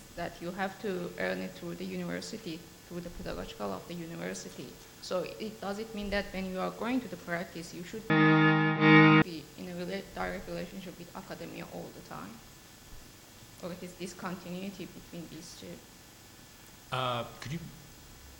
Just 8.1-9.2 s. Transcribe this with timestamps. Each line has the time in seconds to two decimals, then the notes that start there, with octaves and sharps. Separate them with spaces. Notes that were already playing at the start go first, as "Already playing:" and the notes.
Already playing: D#3 G#3
8.79 D#3 G#3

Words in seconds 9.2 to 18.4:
be in a rela- direct relationship with academia all the time? Or it is discontinuity between these two? Uh, Could you,